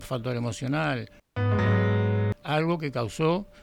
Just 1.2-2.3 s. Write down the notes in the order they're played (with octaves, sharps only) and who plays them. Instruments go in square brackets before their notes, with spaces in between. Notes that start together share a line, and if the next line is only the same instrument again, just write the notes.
[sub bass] G#2 [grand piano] B3
[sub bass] F#2 [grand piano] G#3
[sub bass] G#2 [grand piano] F#3
[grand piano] G#3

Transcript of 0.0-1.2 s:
factor emocional,